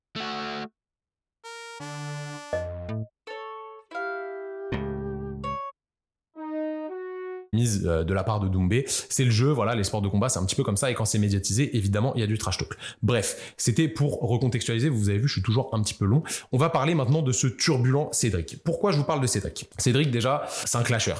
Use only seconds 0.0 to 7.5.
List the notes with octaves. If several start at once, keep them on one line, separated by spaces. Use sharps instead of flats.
A3 F#4
A#4
D3 D4
F2 D#5
A2
A4 C#5
E4 G4 F5
C#2 A2
C#5
D#4
F#4